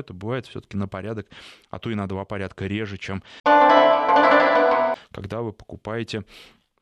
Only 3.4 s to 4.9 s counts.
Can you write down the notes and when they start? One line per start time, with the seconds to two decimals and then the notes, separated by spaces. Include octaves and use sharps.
3.46 F3 D4
3.61 C4
3.69 E4
3.77 D3
3.93 D3
4.09 F3
4.16 D4
4.23 C4 E4
4.31 D4
4.40 G3 E4
4.55 B3
4.71 C3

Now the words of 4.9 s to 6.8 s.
когда вы покупаете